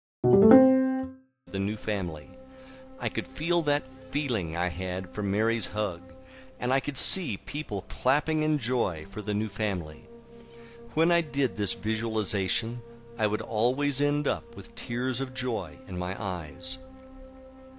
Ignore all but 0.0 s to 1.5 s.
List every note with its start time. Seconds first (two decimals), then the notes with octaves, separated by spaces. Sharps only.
0.24 B2
0.33 G3
0.42 A3
0.51 C4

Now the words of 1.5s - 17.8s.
the new family. I could feel that feeling I had from Mary's hug, and I could see people clapping in joy for the new family. When I did this visualization, I would always end up with tears of joy in my eyes.